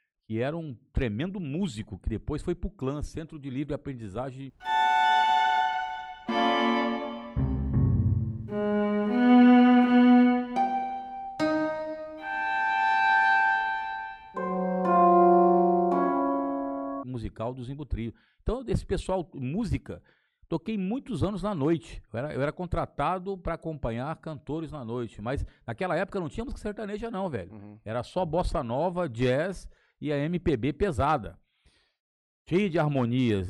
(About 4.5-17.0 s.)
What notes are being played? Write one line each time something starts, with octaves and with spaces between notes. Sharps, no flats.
F#5 A5
A#3 C#4 F4 A4 D5 B5
C#2 C3
F#1 B1 A2 C3
G#3
B3
B3
G5
D#4
G5 A5
F#3 C5
F4
C#4 E4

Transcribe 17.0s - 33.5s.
Musical do Zimbutrio. Então, desse pessoal, música, toquei muitos anos na noite. Eu era, eu era contratado para acompanhar cantores na noite, mas naquela época não tinha música sertaneja não, velho. Uhum. Era só bossa nova, jazz e a MPB pesada. Cheia de harmonias.